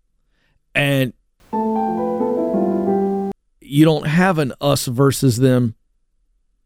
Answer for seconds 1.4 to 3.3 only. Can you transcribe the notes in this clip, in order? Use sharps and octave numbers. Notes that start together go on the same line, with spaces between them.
A3 A5
G5
F3
B4
B3 A4
E4
G3 F4
E4
G3 G4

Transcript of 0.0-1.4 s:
And